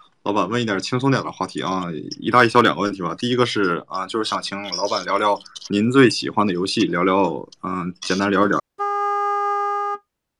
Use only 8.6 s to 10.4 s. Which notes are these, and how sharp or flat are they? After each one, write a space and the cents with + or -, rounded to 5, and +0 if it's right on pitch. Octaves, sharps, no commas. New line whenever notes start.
G#4 -35